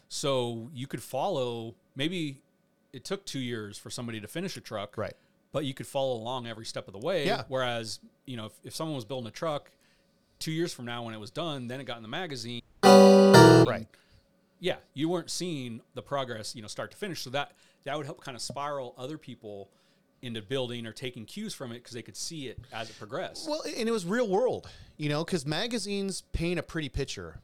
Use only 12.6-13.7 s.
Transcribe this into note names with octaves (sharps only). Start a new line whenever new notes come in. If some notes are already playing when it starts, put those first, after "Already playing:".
G3 B3 C#4
B1 E3 A#4 D5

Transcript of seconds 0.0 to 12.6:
So you could follow, maybe it took two years for somebody to finish a truck. Right. But you could follow along every step of the way. Yeah. Whereas, you know, if, if someone was building a truck two years from now when it was done, then it got in the magazine.